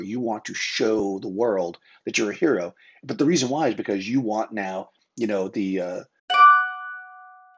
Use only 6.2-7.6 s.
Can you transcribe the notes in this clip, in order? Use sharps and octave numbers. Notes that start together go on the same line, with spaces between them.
F#5 D6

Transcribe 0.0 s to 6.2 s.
You want to show the world that you're a hero. But the reason why is because you want now, you know, the uh,